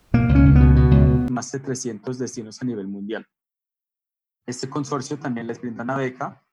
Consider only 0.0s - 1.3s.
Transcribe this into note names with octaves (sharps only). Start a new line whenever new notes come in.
B2 A#3
C#2
C#4
C#2
B2 B3
B2
C#2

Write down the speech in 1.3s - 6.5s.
más de 300 destinos a nivel mundial. Este consorcio también les brinda una beca